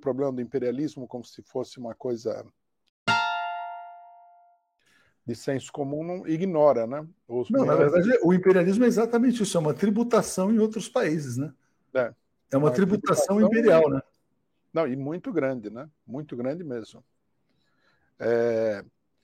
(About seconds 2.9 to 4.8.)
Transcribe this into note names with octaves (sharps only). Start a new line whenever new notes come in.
F5 A5 A#5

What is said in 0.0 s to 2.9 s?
problema do imperialismo como se fosse uma coisa